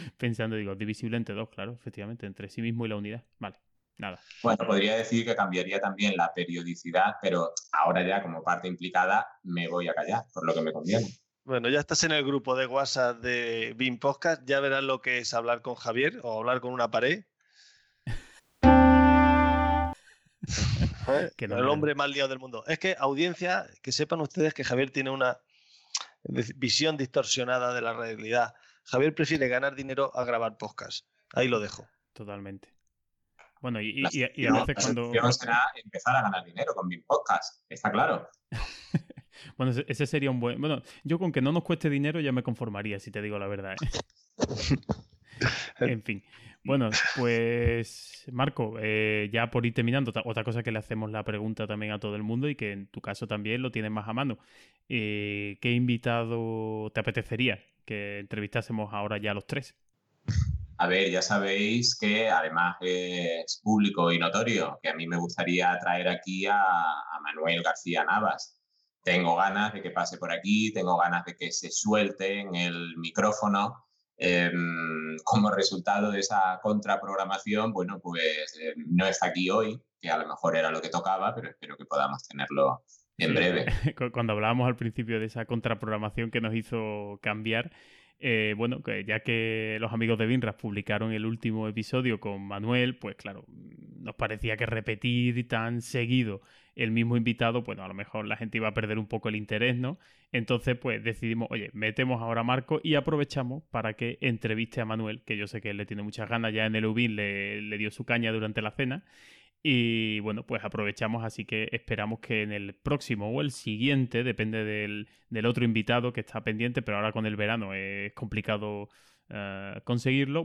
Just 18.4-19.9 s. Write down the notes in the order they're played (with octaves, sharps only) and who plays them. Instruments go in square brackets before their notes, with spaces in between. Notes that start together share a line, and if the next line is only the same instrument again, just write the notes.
[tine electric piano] D#2 [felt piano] C4 [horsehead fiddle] D4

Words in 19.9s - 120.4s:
¿Eh? el hombre más liado del mundo. Es que, audiencia, que sepan ustedes que Javier tiene una visión distorsionada de la realidad. Javier prefiere ganar dinero a grabar podcast. Ahí lo dejo. Totalmente. Bueno, y, a veces cuando. será empezar a ganar dinero con mi podcast, está claro. bueno, ese sería un buen. Bueno, yo con que no nos cueste dinero ya me conformaría, si te digo la verdad. ¿eh? en fin. Bueno, pues Marco, eh, ya por ir terminando, otra cosa que le hacemos la pregunta también a todo el mundo y que en tu caso también lo tienes más a mano. Eh, ¿Qué invitado te apetecería que entrevistásemos ahora ya a los tres? A ver, ya sabéis que además es público y notorio que a mí me gustaría traer aquí a, Manuel García Navas. Tengo ganas de que pase por aquí, tengo ganas de que se suelte en el micrófono. Em, como resultado de esa contraprogramación, bueno, pues em, no está aquí hoy, que a lo mejor era lo que tocaba, pero espero que podamos tenerlo en breve. Cuando hablábamos al principio de esa contraprogramación que nos hizo cambiar, eh, bueno, ya que los amigos de Binras publicaron el último episodio con Manuel, pues claro, nos parecía que repetir tan seguido el mismo invitado, bueno, a lo mejor la gente iba a perder un poco el interés, ¿no? Entonces, pues decidimos, oye, metemos ahora a Marco y aprovechamos para que entreviste a Manuel, que yo sé que él le tiene muchas ganas, ya en el UBIN le, le dio su caña durante la cena. Y bueno, pues aprovechamos, así que esperamos que en el próximo o el siguiente, depende del, otro invitado que está pendiente, pero ahora con el verano es complicado eh, conseguirlo.